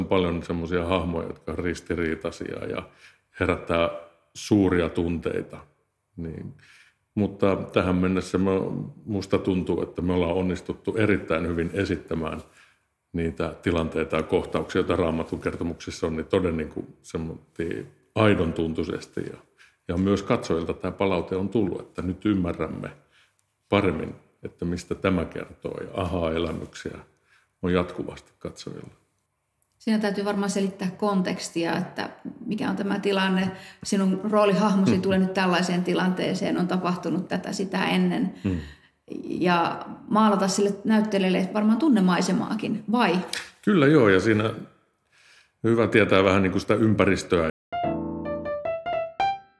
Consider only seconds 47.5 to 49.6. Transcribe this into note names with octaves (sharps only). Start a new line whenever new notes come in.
F5
E2 E3 A3 D4 E5
D5
D5
E5
F5
E5
G5